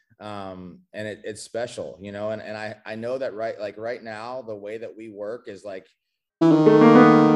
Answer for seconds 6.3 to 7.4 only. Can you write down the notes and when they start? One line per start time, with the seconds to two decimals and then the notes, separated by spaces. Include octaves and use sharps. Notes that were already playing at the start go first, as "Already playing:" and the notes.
6.41 E3
6.51 D#3
6.66 A3
6.81 A#3
6.95 B3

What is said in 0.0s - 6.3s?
um, and it, it's special, you know." And and I I know that right, like right now, the way that we work is like